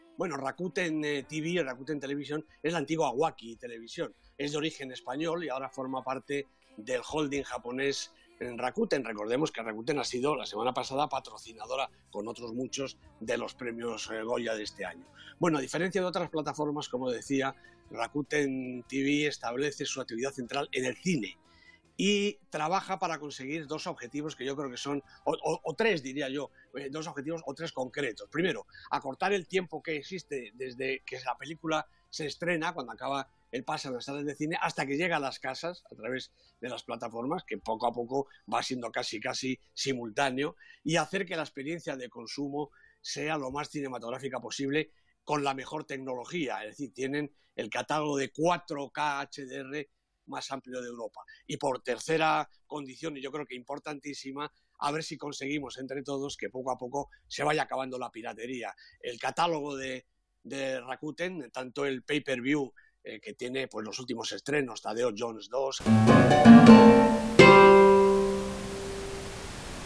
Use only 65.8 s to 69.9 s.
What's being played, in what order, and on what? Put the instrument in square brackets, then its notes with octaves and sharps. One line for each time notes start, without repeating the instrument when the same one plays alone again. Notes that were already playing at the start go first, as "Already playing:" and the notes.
[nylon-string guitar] A2
E2 C#3 F3 G#3 B3
D5 F#5
D3 E3 A#3 B3
A3 C4 A#4 D5 A5
[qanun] G3 C5